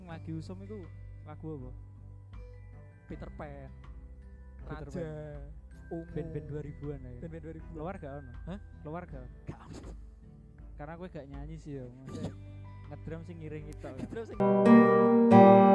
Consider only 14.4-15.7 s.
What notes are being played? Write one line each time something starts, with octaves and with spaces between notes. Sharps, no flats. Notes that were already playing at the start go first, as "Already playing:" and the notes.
Already playing: B2 G3
A#3
A#2 G3